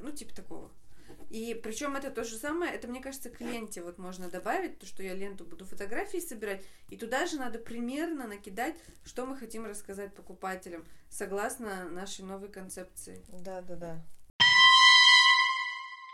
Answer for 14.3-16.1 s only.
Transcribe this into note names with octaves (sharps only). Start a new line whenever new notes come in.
B5 C6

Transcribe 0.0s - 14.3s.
Ну, типа такого. И причем это то же самое, это, мне кажется, к ленте вот можно добавить, то, что я ленту буду фотографии собирать, и туда же надо примерно накидать, что мы хотим рассказать покупателям, согласно нашей новой концепции. Да, да, да.